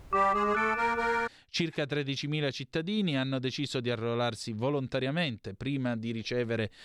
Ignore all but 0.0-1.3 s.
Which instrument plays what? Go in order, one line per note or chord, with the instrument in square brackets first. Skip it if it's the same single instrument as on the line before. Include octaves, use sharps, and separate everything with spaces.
[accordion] G3 G4 [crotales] D6
[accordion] G#3 G#4
G#4
[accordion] A3 A4 [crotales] F#6 A6 D7
[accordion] A#3 A#4
[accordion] A#3 A#4 [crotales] D6